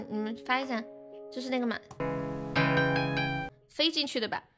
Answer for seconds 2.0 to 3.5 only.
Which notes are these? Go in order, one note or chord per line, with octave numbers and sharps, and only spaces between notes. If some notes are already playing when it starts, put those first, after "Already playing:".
Already playing: C#3 E3 G#3
C#3 E3 G#3 G5
G5
G#5
G5